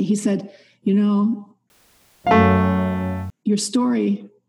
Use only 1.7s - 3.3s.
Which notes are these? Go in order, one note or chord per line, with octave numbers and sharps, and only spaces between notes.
F#2 A3 F5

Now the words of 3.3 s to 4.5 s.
your story